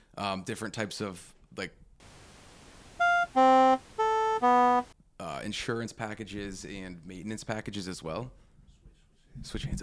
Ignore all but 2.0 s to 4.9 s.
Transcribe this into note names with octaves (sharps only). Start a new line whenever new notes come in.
F5
C4
A4
B3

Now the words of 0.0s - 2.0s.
um, different types of like